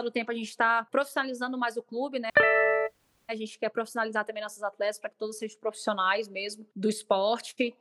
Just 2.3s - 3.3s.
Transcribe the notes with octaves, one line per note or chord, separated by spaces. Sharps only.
A4 D5 E5